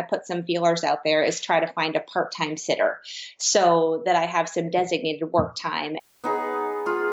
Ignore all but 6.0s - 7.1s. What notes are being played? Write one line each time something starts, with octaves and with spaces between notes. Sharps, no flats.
B3 D#4 G#4
F4 G#4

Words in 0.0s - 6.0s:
of put some feelers out there is try to find a part-time sitter so that I have some designated work time.